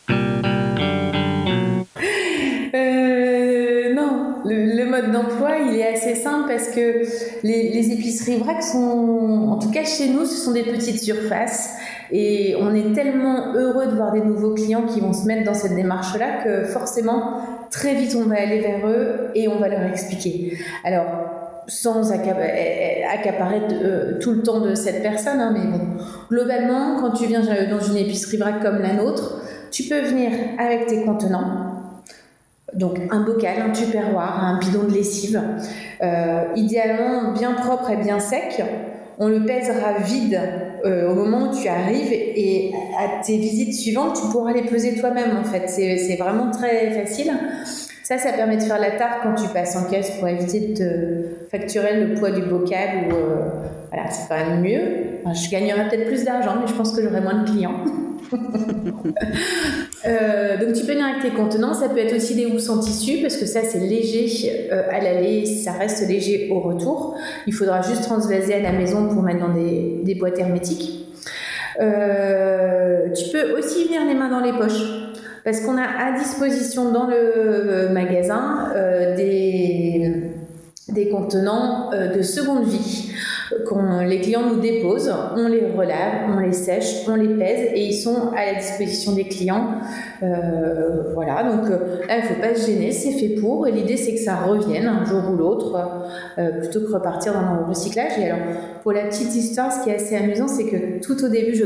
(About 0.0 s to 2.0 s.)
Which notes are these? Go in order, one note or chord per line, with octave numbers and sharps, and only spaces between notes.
C2 A#2 G3
C2 A#2 G3
F#2 D3 G3
F#2 D3 G3
B1 A#2 F#3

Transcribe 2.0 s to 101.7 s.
Euh, non, le, mode d'emploi, il est assez simple parce que les, épiceries vrac sont, en tout cas chez nous, ce sont des petites surfaces et on est tellement heureux de voir des nouveaux clients qui vont se mettre dans cette démarche-là que forcément, très vite, on va aller vers eux et on va leur expliquer. Alors, sans accaparer euh, tout le temps de cette personne, hein, mais bon, globalement, quand tu viens dans une épicerie vrac comme la nôtre, tu peux venir avec tes contenants, donc un bocal, un tupperware, un bidon de lessive, euh, idéalement bien propre et bien sec. on le pèsera vide euh, au moment où tu arrives et à tes visites suivantes, tu pourras les peser toi-même en fait. C'est vraiment très facile. Ça, ça permet de faire la tarte quand tu passes en caisse pour éviter de te facturer le poids du bocal ou euh, voilà, c'est quand même mieux. je gagnerais peut-être plus d'argent, mais je pense que j'aurai moins de clients. Euh, donc tu peux venir avec tes contenants, ça peut être aussi des housses en tissu parce que ça c'est léger euh, à l'aller, ça reste léger au retour. Il faudra juste transvaser à la maison pour mettre dans des, boîtes hermétiques. Euh, tu peux aussi venir les mains dans les poches parce qu'on a à disposition dans le magasin des des contenants de seconde vie quand les clients nous déposent, on les relave, on les sèche, on les pèse et ils sont à la disposition des clients. Euh, voilà, donc euh, là, il ne faut pas se gêner, c'est fait pour. Et l'idée, c'est que ça revienne un jour ou l'autre euh, plutôt que repartir dans le recyclage. Et alors, pour la petite histoire, ce qui est assez amusant, c'est que tout au début, je